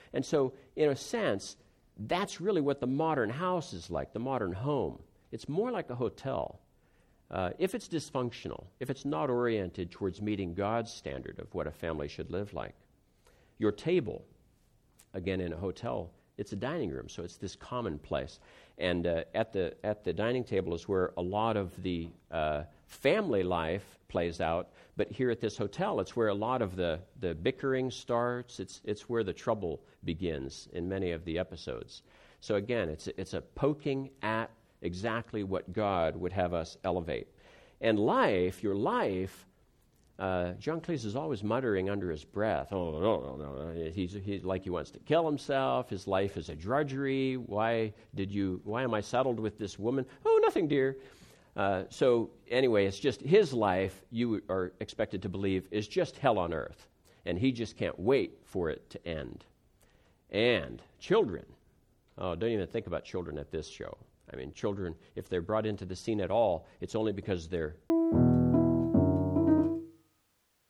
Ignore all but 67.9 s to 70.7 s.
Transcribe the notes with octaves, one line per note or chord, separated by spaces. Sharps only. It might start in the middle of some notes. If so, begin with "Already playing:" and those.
Already playing: E4
E2 B2
E4
F#2 D3
E4
D#4
E4